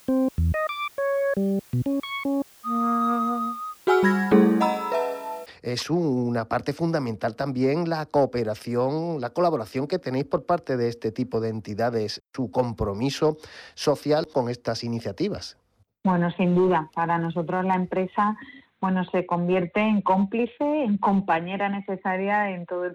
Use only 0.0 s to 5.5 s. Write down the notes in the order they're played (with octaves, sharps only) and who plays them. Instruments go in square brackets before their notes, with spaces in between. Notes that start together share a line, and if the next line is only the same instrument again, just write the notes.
[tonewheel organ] C4
E2
D#5
D6
C#5
G3
B2
C#4
C#6
C#4
[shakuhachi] A#3 [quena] D#6
[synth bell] F#4 G#4 F#5 G#5 E6 F6
G3 B5 G#6 A#6
G3 A3 C#4 E4 G#4 A4
D#5 F#5 A#5 B5 E6
B4 E5 A5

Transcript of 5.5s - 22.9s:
es una parte fundamental también la cooperación, la colaboración que tenéis por parte de este tipo de entidades, su compromiso social con estas iniciativas. Bueno, sin duda, para nosotros la empresa bueno, se convierte en cómplice, en compañera necesaria en todo el